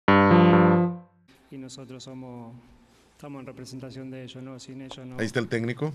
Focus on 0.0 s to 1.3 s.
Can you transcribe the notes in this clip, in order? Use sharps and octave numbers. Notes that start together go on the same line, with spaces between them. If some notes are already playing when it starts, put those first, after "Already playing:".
G2
F3
G2